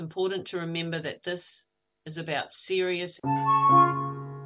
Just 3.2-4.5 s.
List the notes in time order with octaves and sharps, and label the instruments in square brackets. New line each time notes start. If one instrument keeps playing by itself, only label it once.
[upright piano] C#3 [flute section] A5
[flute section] C#6
[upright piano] C#3 [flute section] F4